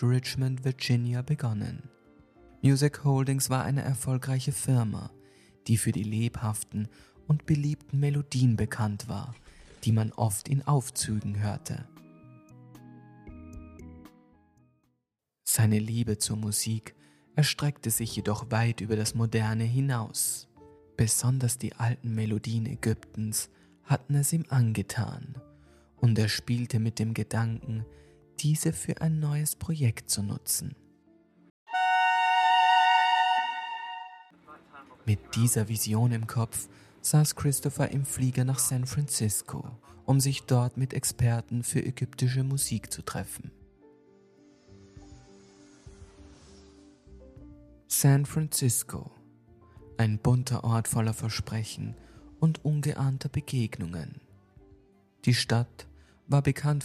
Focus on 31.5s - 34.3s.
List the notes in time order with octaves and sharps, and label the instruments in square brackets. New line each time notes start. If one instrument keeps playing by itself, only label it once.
[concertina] F#5 [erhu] A#5